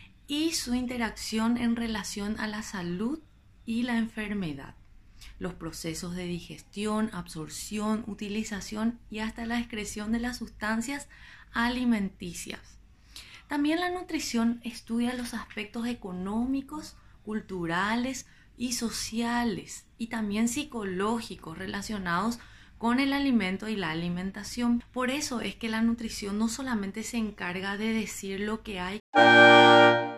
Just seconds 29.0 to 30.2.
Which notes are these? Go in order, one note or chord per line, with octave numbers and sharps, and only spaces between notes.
A#2 D4 A#4 D5 G5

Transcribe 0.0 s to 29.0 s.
y su interacción en relación a la salud y la enfermedad los procesos de digestión, absorción, utilización y hasta la excreción de las sustancias alimenticias. También la nutrición estudia los aspectos económicos, culturales y sociales y también psicológicos relacionados con el alimento y la alimentación. Por eso es que la nutrición no solamente se encarga de decir lo que hay